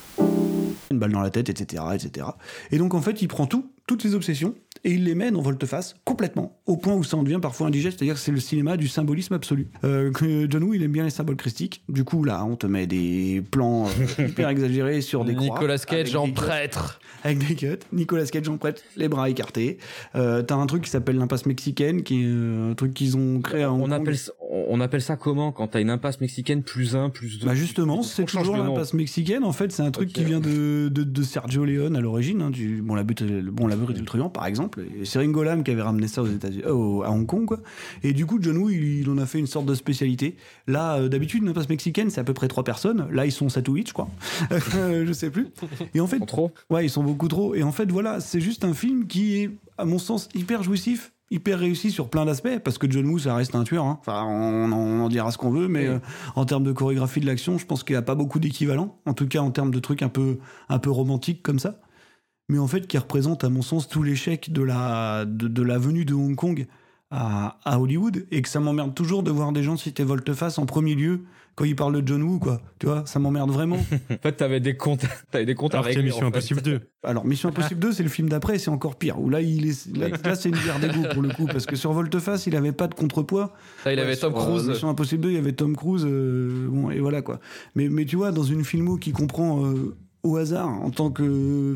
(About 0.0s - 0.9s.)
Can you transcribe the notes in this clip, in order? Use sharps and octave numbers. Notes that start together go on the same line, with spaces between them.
F3 G#3 D4 E4 G4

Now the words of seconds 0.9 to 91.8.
Une balle dans la tête, etc., etc. Et donc, en fait, il prend tout, toutes ses obsessions, et il les met dans volte-face complètement, au point où ça en devient parfois indigeste, c'est-à-dire que c'est le cinéma du symbolisme absolu. Euh, John Woo, il aime bien les symboles christiques. Du coup, là, on te met des plans euh, hyper exagérés sur des croix. Nicolas Cage en prêtre. Avec des cuts. Nicolas Cage en prêtre, les bras écartés. Euh, T'as un truc qui s'appelle l'impasse mexicaine, qui est euh, un truc qu'ils ont créé à Hong On Kong. appelle, ça- on, appelle ça comment quand t'as une impasse mexicaine plus un plus deux? Bah justement, c'est toujours l'impasse mexicaine. En fait, c'est un truc qui vient de, de, de Sergio Leone à l'origine. Hein, du bon la but, bon la brute et le truand par exemple. Et c'est Ringo Lam qui avait ramené ça aux États-Unis, euh, à Hong Kong quoi. Et du coup, John Woo, il, il en a fait une sorte de spécialité. Là, euh, d'habitude, une impasse mexicaine, c'est à peu près trois personnes. Là, ils sont 7 ou 8 je crois. Euh, je sais plus. Et en fait, trop. Ouais, ils sont beaucoup trop. Et en fait, voilà, c'est juste un film qui est, à mon sens, hyper jouissif, hyper réussi sur plein d'aspects, parce que John Woo, ça reste un tueur. hein. Enfin, on, en- on en dira ce qu'on veut, mais Oui. euh, en termes de chorégraphie de l'action, je pense qu'il n'y a pas beaucoup d'équivalent. En tout cas, en termes de trucs un peu, un peu romantiques comme ça. Mais en fait, qui représente, à mon sens, tout l'échec de la, de, de la venue de Hong Kong à, à Hollywood. Et que ça m'emmerde toujours de voir des gens citer volte-face en premier lieu quand ils parlent de John Woo, quoi. Tu vois, ça m'emmerde vraiment. En fait, t'avais des comptes, t'avais des comptes Alors à qu'il y a régler, Mission en fait. Impossible 2. Alors, Mission Impossible 2, c'est le film d'après, c'est encore pire. Où là, il est, là, là, c'est une guerre d'ego pour le coup, parce que sur Volteface, il avait pas de contrepoids. Là, il Ouais, avait Tom sur, euh, Cruise. Mission Impossible 2, il y avait Tom Cruise, euh, bon, et voilà quoi. Mais, mais tu vois, dans une filmo qui comprend euh, au hasard, en tant que